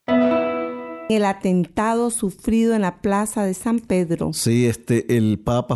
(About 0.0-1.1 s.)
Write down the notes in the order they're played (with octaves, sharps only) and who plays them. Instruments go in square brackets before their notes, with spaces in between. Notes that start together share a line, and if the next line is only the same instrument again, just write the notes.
[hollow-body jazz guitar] B3 [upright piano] E5
[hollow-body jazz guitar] E4